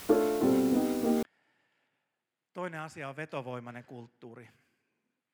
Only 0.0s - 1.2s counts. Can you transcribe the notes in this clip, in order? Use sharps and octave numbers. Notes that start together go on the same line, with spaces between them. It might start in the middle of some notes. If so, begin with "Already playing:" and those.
A3 D4 F4 A4 C#5
B2 G3 C4 F4 A4
B3 D#4 G4
A#3 D#4 G4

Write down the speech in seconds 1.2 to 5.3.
Toinen asia on vetovoimainen kulttuuri,